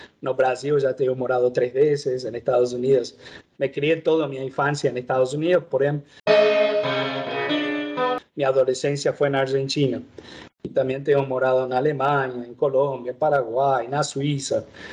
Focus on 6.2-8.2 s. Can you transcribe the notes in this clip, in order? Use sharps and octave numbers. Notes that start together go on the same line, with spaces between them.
G#3 C#4 D#5
C3
A#2 C#3
D4
B3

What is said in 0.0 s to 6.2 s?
No Brasil já tenho morado três vezes, nos Estados Unidos. Me criei toda a minha infância nos Estados Unidos, porém